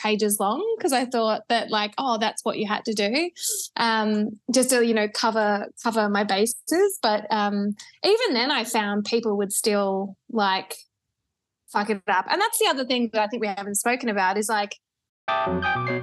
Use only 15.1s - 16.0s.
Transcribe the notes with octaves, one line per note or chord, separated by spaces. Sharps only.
E5 G5 A5 D6 D#6
F2 F#3
G5 G#5 D#6 G6
B2 D6
B2 C#5 C7